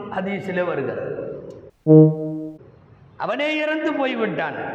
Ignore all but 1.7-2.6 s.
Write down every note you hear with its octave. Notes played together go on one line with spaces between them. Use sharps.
D#3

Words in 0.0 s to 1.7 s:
ஹதீஸில் வருகிறது.